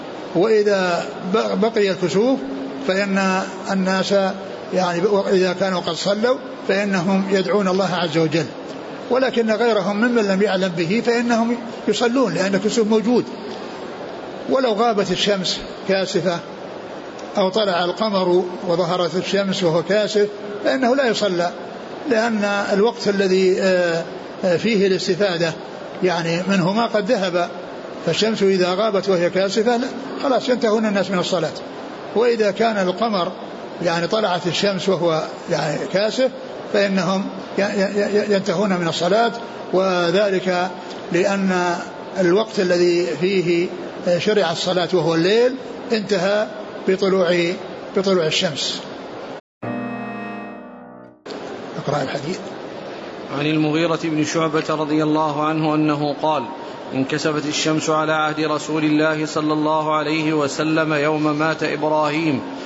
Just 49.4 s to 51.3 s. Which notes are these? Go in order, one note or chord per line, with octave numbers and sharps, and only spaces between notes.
B1 G#3 A#3 B3 D5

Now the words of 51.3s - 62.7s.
أقرأ الحديث. عن المغيرة بن شعبة رضي الله عنه أنه قال انكسفت الشمس على عهد رسول الله صلى الله عليه وسلم يوم مات إبراهيم.